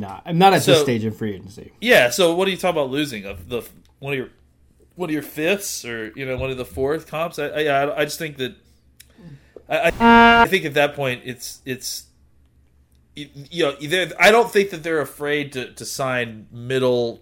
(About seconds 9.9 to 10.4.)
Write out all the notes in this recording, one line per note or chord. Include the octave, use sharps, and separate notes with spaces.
A#3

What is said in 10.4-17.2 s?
I think at that point it's it's you you know I don't think that they're afraid to, to sign middle